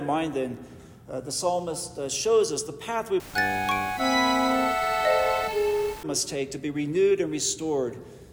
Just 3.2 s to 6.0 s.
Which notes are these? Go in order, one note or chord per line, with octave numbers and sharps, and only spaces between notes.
G2 F#5 G#5 F#6 A6
C#6 D7
A#3 C4 E5 F#5 G#5 B5 B6
A4
C5 D#5
G#4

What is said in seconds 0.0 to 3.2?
in mind, then, uh, the psalmist uh, shows us the path we